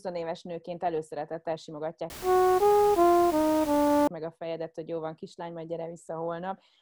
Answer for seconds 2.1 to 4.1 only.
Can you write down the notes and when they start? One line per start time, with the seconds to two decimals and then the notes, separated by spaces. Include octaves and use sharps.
2.25 F#4
2.60 G#4
2.96 F4
3.32 D#4
3.66 D4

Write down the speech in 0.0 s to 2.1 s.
éves nőként előszeretettel simogatják